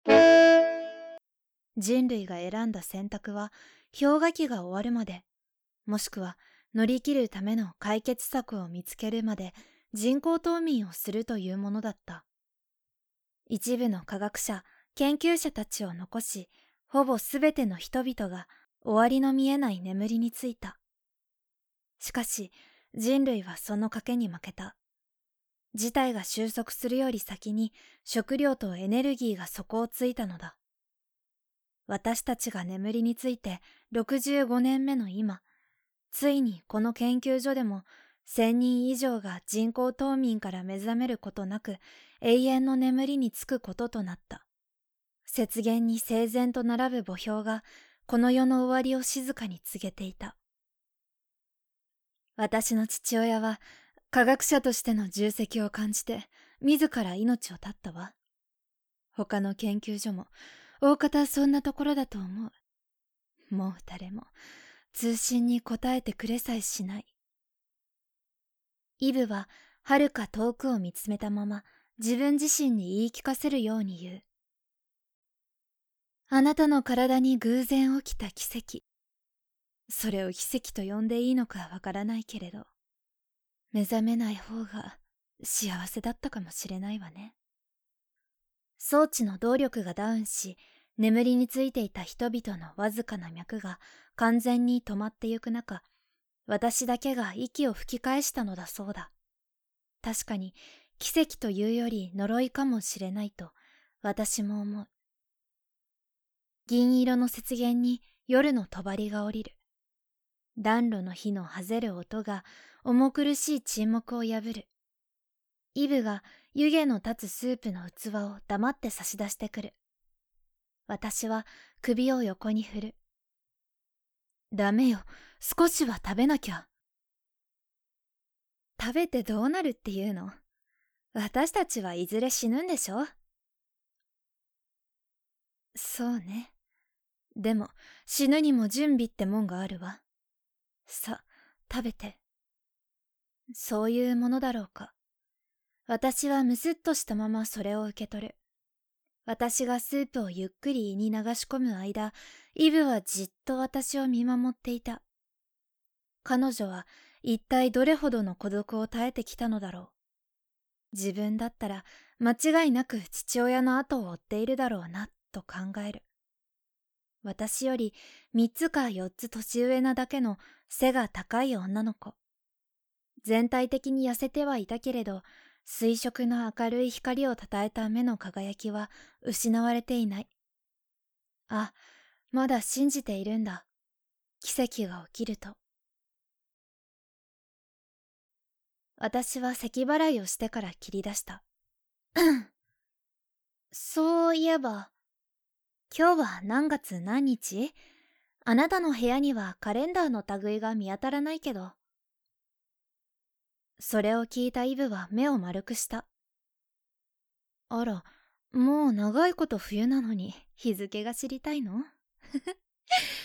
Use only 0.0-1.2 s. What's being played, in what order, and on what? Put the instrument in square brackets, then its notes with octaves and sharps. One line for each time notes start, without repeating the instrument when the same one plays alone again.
[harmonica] A3 C#4 E4